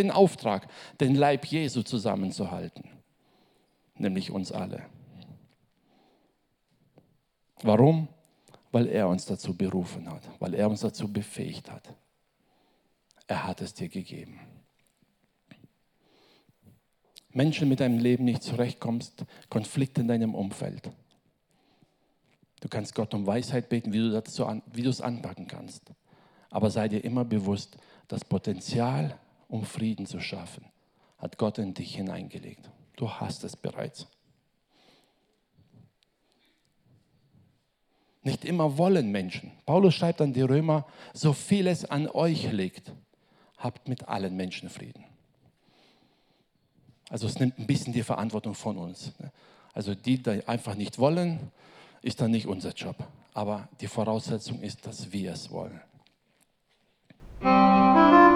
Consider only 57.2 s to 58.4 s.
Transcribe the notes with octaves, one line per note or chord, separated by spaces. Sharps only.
G3 C4
C4
D4 E4
F4